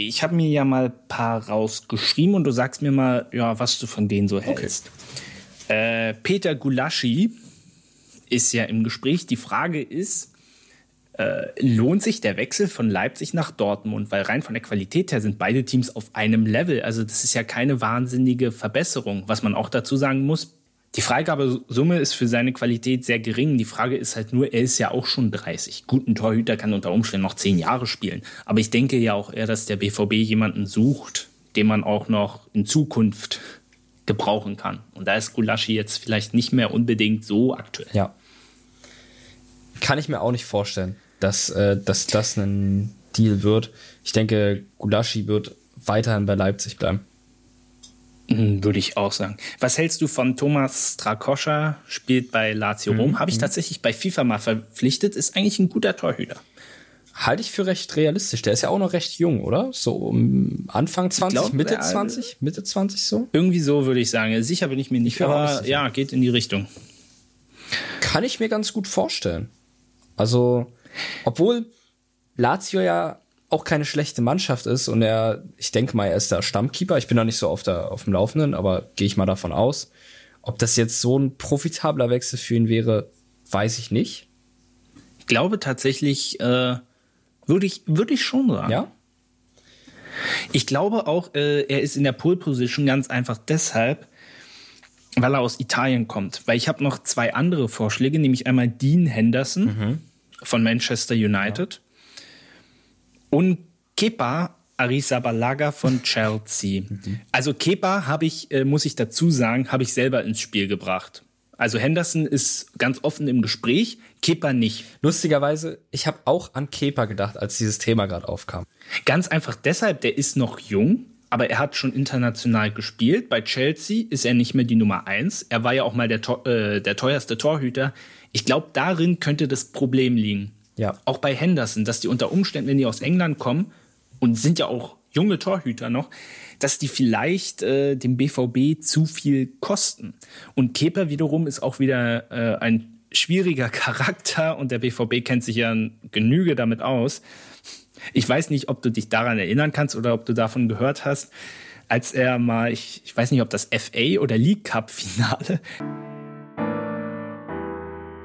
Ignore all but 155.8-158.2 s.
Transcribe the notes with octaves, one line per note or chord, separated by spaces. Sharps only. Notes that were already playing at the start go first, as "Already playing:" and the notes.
Already playing: D3 A3 E4
A2 E3 A#3 D4
E2 E3 G3